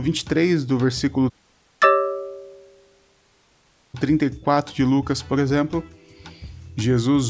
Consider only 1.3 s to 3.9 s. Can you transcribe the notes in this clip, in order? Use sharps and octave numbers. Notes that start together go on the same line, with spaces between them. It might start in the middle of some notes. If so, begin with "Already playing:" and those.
G4 C#5 D#5 D6 E6 A6